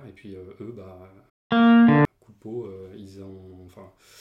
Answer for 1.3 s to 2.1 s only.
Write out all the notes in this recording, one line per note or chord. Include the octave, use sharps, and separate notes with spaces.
A#3
D3